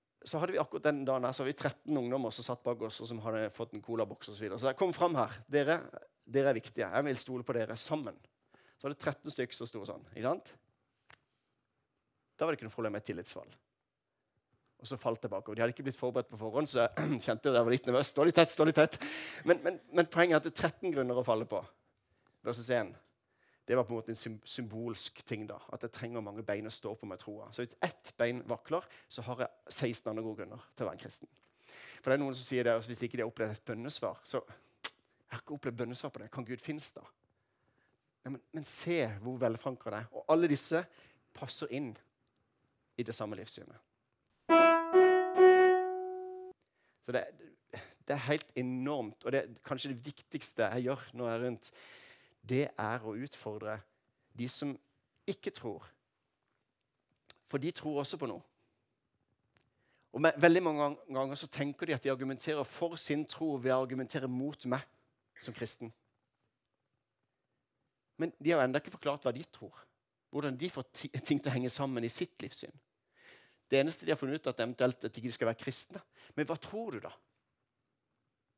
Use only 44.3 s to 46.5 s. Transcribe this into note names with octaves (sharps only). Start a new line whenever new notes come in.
E4
F#4
F#4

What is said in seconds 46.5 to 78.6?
Så det, det, er helt enormt. Og det kanskje det viktigste jeg gjør når jeg er rundt, det er å utfordre de som ikke tror. For de tror også på noe. Og Veldig mange ganger så tenker de at de argumenterer for sin tro ved å argumentere mot meg som kristen. Men de har ennå ikke forklart hva de tror. Hvordan de får ting til å henge sammen i sitt livssyn. Det eneste de har funnet ut, er at eventuelt at de ikke skal være kristne. Men hva tror du, da?